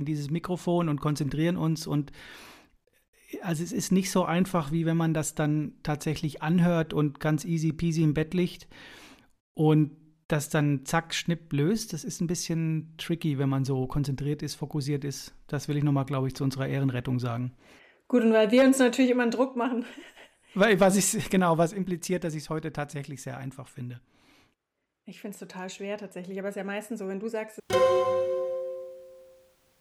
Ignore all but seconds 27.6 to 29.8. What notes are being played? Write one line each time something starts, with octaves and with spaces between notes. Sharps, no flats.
F#4 C5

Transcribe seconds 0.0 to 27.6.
in dieses Mikrofon und konzentrieren uns und also es ist nicht so einfach, wie wenn man das dann tatsächlich anhört und ganz easy peasy im Bett liegt. Und das dann zack, schnipp löst, das ist ein bisschen tricky, wenn man so konzentriert ist, fokussiert ist. Das will ich nochmal, glaube ich, zu unserer Ehrenrettung sagen. Gut, und weil wir uns natürlich immer einen Druck machen. Weil, was ich, genau, was impliziert, dass ich es heute tatsächlich sehr einfach finde. Ich finde es total schwer tatsächlich, aber es ist ja meistens so, wenn du sagst,